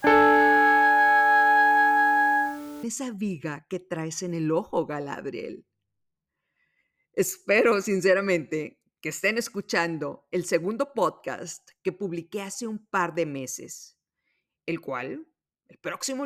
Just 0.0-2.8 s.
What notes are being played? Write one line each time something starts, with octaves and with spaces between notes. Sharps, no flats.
D4 A4 G#5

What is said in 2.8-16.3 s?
esa viga que traes en el ojo, Galadriel. Espero sinceramente que estén escuchando el segundo podcast que publiqué hace un par de meses, el cual, el próximo